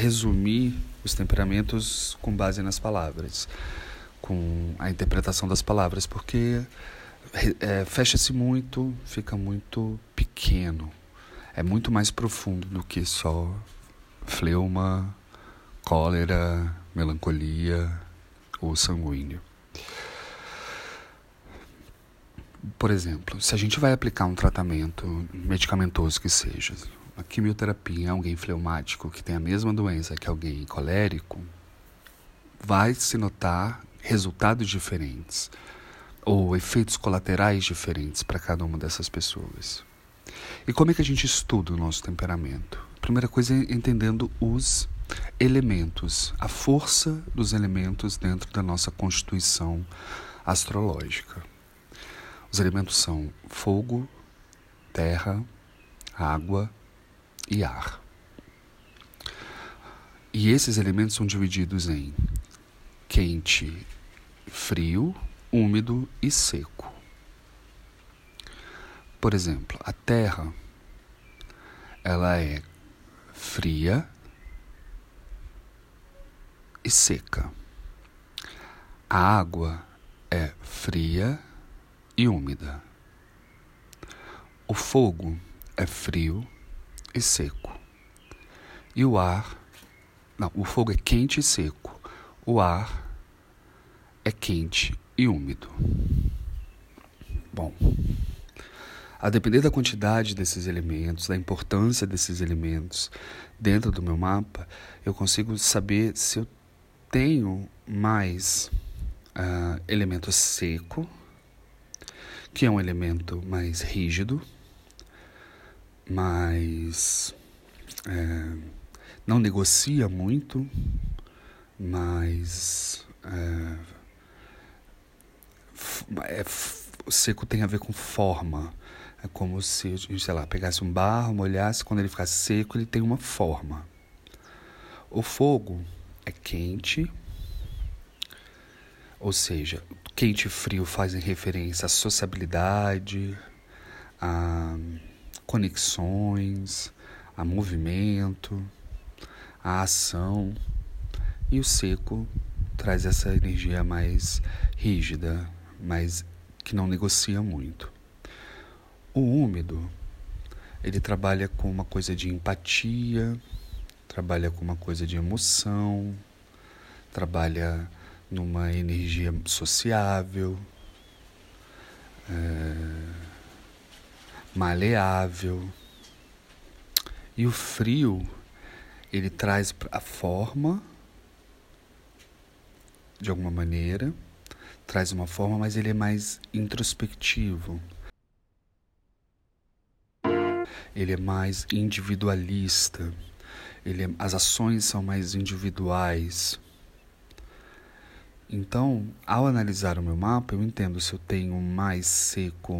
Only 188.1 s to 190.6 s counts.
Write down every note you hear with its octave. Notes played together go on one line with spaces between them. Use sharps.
F#2 D3 A#3 F4